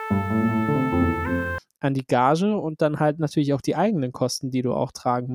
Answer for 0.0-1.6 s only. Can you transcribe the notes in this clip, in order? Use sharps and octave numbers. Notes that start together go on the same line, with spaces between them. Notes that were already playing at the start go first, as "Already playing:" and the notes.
Already playing: A4
G2
A2
A#2
A2
D3
C3
F2
E2
F2 C5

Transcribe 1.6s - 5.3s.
an die Gage und dann halt natürlich auch die eigenen Kosten, die du auch tragen